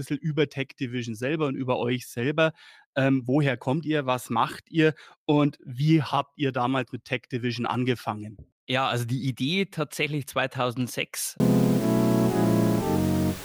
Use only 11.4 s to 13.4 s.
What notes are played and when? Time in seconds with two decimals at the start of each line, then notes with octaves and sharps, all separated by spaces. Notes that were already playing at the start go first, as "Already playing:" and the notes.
Already playing: C3 F3 G#3 B3
11.76 B2 F#3 A3 C#4 E4
12.27 A#2 F3 G#3 C#4 E4 F#4 G#4
12.79 F#2 C#3 F#3 A#3 D#4 G4 A4